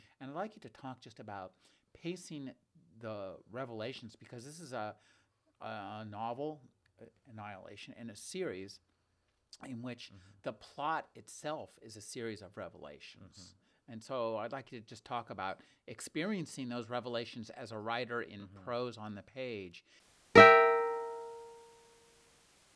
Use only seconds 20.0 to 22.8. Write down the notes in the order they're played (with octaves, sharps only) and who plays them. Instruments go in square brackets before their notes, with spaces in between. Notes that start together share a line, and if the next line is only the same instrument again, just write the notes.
[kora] A#4 E5 G5